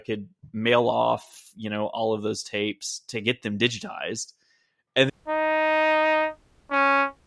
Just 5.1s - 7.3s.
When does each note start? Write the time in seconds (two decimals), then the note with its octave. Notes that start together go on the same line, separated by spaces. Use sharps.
5.28 D#4
6.71 C#4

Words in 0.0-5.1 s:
could mail off you know all of those tapes to get them digitized and